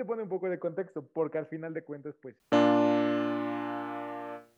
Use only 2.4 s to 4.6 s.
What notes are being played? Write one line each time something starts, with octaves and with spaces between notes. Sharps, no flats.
A#2 D4 F4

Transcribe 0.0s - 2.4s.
pone un poco de contexto, porque al final de cuentas, pues